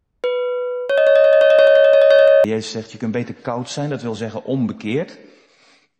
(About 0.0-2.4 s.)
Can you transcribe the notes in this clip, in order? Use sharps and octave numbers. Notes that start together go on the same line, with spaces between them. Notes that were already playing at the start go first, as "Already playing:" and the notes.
B4
C#5
D#5
C#5
D#5
C#5
D#5
C#5
D#5
C#5
D#5
C#5
D#5
C#5
D#5
C#5
D#5
C#5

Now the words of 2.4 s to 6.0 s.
Jezus zegt, je kunt beter koud zijn, dat wil zeggen onbekeerd.